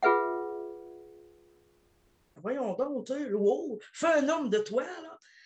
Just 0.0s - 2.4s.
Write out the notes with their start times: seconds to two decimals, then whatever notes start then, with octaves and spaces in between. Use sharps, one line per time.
0.03 F4 G#4 B4 E5 F#5